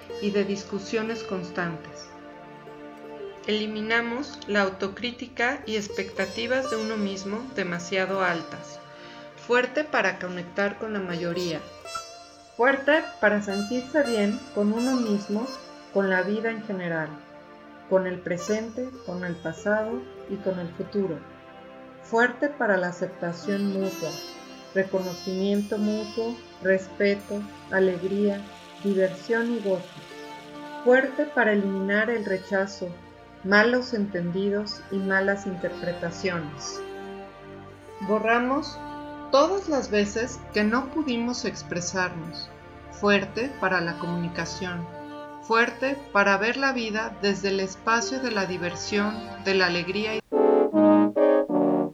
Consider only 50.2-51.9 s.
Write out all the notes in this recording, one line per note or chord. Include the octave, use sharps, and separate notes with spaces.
A3 C4 D4 F#4 G#4 A4
A#2 G#3 D#4
C4 D#4 G#4 C#5 D5
D#2 D#3 F#3 A#3 D4